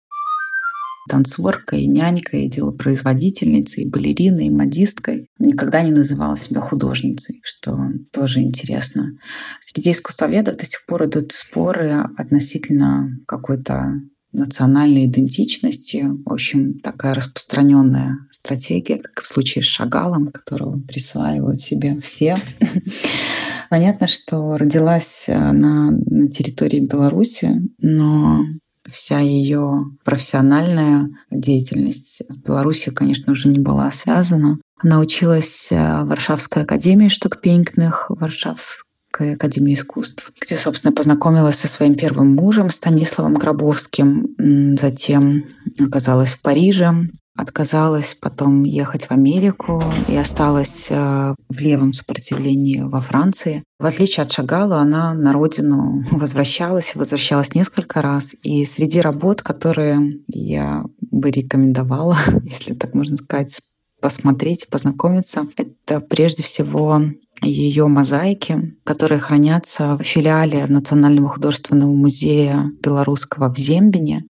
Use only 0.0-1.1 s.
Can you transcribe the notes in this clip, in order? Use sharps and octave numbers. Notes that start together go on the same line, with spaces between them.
D6
D#6
G6
G6
F6
D6
C6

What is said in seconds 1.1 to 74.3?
танцоркой, и нянькой, и делопроизводительницей, и балериной, и модисткой. Никогда не называла себя художницей, что тоже интересно. Среди искусствоведов до сих пор идут споры относительно какой-то национальной идентичности. В общем, такая распространенная стратегия, как в случае с Шагалом, которого присваивают себе все. Понятно, что родилась она на территории Беларуси, но вся ее профессиональная деятельность с Беларусью, конечно, уже не была связана. Она училась в Варшавской академии штукпенькных, Варшавской академии искусств, где, собственно, познакомилась со своим первым мужем Станиславом Гробовским, затем оказалась в Париже, отказалась потом ехать в Америку и осталась э, в левом сопротивлении во Франции. В отличие от Шагала, она на родину возвращалась, возвращалась несколько раз. И среди работ, которые я бы рекомендовала, если так можно сказать, посмотреть, познакомиться, это прежде всего ее мозаики, которые хранятся в филиале Национального художественного музея белорусского в Зембине.